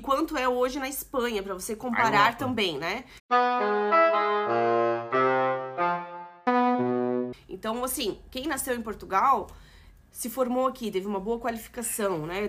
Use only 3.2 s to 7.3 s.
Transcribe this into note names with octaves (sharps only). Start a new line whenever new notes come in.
B3
G#3
E4
G#3
A#2
C3
F3
B3
B2